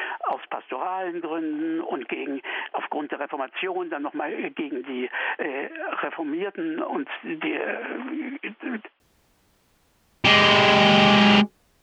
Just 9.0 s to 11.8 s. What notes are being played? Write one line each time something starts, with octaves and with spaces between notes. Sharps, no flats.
G#3 G4